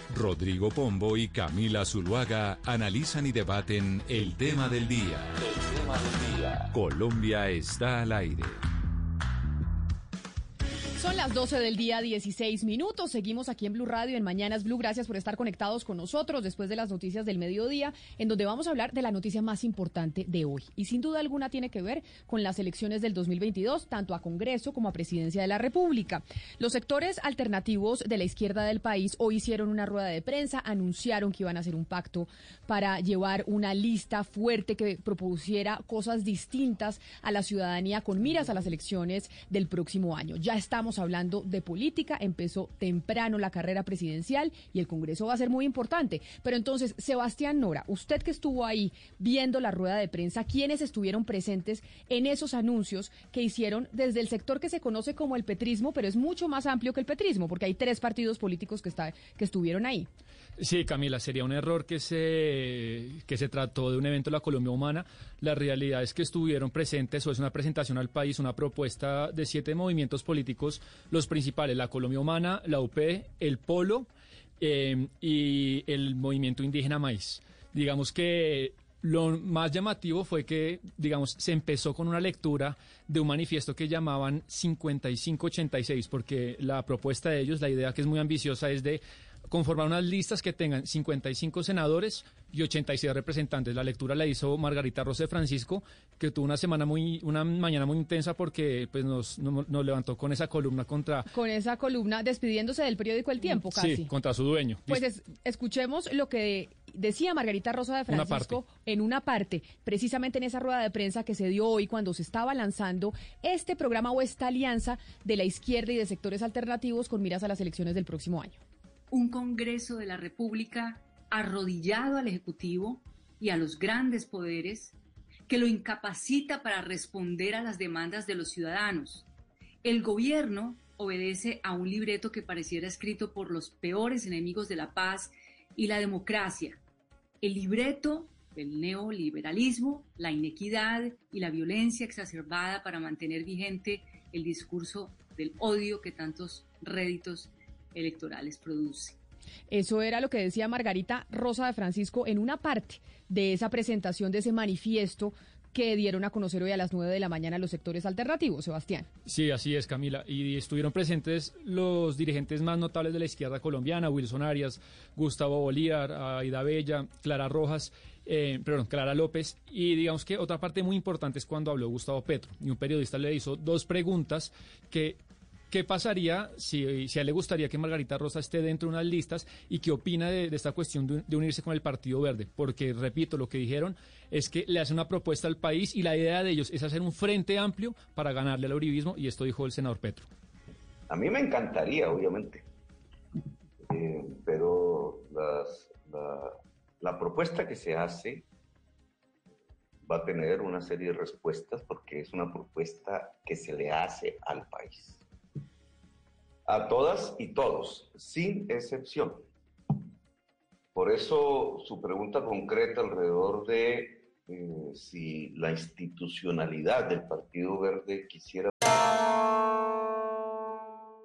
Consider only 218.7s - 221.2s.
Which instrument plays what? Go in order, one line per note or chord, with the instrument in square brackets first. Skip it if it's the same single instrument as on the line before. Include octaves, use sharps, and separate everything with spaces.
[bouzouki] A3 A#3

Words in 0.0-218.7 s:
Rodrigo Pombo y Camila Zuluaga analizan y debaten el tema del día. El tema del día. Colombia está al aire. Son las 12 del día, 16 minutos. Seguimos aquí en Blue Radio, en Mañanas Blue. Gracias por estar conectados con nosotros después de las noticias del mediodía, en donde vamos a hablar de la noticia más importante de hoy. Y sin duda alguna tiene que ver con las elecciones del 2022, tanto a Congreso como a Presidencia de la República. Los sectores alternativos de la izquierda del país hoy hicieron una rueda de prensa, anunciaron que iban a hacer un pacto para llevar una lista fuerte que propusiera cosas distintas a la ciudadanía con miras a las elecciones del próximo año. Ya estamos hablando de política, empezó temprano la carrera presidencial y el Congreso va a ser muy importante. Pero entonces, Sebastián Nora, usted que estuvo ahí viendo la rueda de prensa, ¿quiénes estuvieron presentes en esos anuncios que hicieron desde el sector que se conoce como el petrismo, pero es mucho más amplio que el petrismo, porque hay tres partidos políticos que, está, que estuvieron ahí? Sí, Camila, sería un error que se, que se trató de un evento de la Colombia Humana. La realidad es que estuvieron presentes, o es una presentación al país, una propuesta de siete movimientos políticos, los principales, la Colombia Humana, la UP, el Polo eh, y el Movimiento Indígena Maíz. Digamos que lo más llamativo fue que, digamos, se empezó con una lectura de un manifiesto que llamaban 5586, porque la propuesta de ellos, la idea que es muy ambiciosa, es de conformar unas listas que tengan 55 senadores y 86 representantes. La lectura la hizo Margarita Rosa de Francisco, que tuvo una semana muy, una mañana muy intensa porque pues nos, nos, levantó con esa columna contra. Con esa columna despidiéndose del periódico El Tiempo, casi. Sí, contra su dueño. Pues escuchemos lo que decía Margarita Rosa de Francisco en una parte, precisamente en esa rueda de prensa que se dio hoy cuando se estaba lanzando este programa o esta alianza de la izquierda y de sectores alternativos con miras a las elecciones del próximo año un Congreso de la República arrodillado al Ejecutivo y a los grandes poderes que lo incapacita para responder a las demandas de los ciudadanos. El gobierno obedece a un libreto que pareciera escrito por los peores enemigos de la paz y la democracia. El libreto del neoliberalismo, la inequidad y la violencia exacerbada para mantener vigente el discurso del odio que tantos réditos electorales produce. Eso era lo que decía Margarita Rosa de Francisco en una parte de esa presentación de ese manifiesto que dieron a conocer hoy a las 9 de la mañana los sectores alternativos, Sebastián. Sí, así es, Camila. Y estuvieron presentes los dirigentes más notables de la izquierda colombiana, Wilson Arias, Gustavo Bolívar, Aida Bella, Clara Rojas, eh, perdón, Clara López. Y digamos que otra parte muy importante es cuando habló Gustavo Petro. Y un periodista le hizo dos preguntas que ¿Qué pasaría si, si, a él le gustaría que Margarita Rosa esté dentro de unas listas y qué opina de, esta cuestión de, unirse con el Partido Verde? Porque, repito, lo que dijeron es que le hace una propuesta al país y la idea de ellos es hacer un frente amplio para ganarle al uribismo y esto dijo el senador Petro. A mí me encantaría, obviamente, eh, pero la propuesta que se hace va a tener una serie de respuestas porque es una propuesta que se le hace al país a todas y todos, sin excepción. Por eso su pregunta concreta alrededor de eh, si la institucionalidad del Partido Verde quisiera